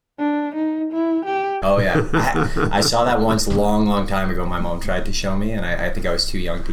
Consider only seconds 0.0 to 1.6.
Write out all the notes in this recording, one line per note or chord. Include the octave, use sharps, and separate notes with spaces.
D4
D#4
E4
G4